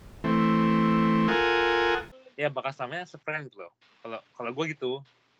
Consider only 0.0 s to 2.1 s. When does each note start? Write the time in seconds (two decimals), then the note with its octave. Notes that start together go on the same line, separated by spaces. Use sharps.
0.24 E3 A3 C4
1.28 F4 A4 A#4 F#5 G#5 D#6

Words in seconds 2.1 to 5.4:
ya bakal samanya as a friend gitu loh. Kalau kalau gue gitu,